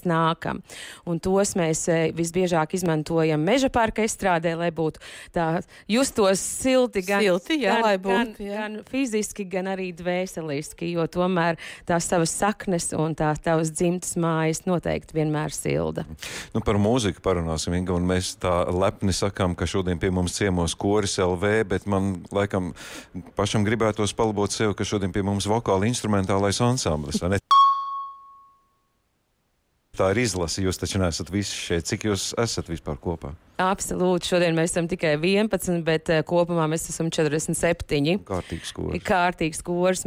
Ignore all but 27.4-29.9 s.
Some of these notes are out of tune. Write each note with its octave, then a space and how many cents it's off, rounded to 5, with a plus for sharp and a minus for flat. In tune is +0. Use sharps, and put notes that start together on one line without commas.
C#6 -15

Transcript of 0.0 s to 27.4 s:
nākam. Un tos mēs eh, visbiežāk izmantojam meža parka estrādē, lai būtu tā justos silti gan, silti, jā, gan, būt, gan, jā. gan fiziski, gan arī dvēseliski, jo tomēr tās savas saknes un tās tavas dzimtas mājas noteikti vienmēr silda. Nu, par mūziku parunāsim, Inga, un mēs tā lepni sakām, ka šodien pie mums ciemos koris LV, bet man laikam pašam gribētos palabot apgalvot sev, ka šodien pie mums vokāli instrumentālais ansamblis, vai ne?